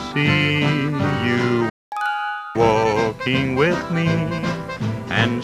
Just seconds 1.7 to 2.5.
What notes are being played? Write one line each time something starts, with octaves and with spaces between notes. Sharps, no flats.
G#5 D#6 F6 F#6